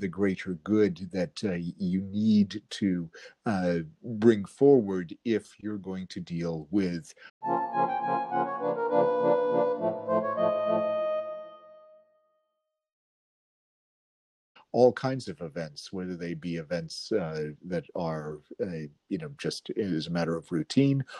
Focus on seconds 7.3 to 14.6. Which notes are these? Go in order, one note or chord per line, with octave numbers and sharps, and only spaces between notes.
C#3 F3 A#3 C#4 F4 A5
C#3 F3 A#3 C#4 F4 G#5
G5
C#3 F3 A#3 C#4 F4 G#5
C#3 F3 A#3 C#4 F4 F#5
C#5
C#3 F3 A#3 D4 B4
A#4
C#3 F3 A#3 D4 B4
C#3 F3 A#3 D4
C#3 F3 A#3 D4
A2 F3 A3
A2 F3 A3 C5
C#5
A2 F3 A3 D#5
A2 F3 A3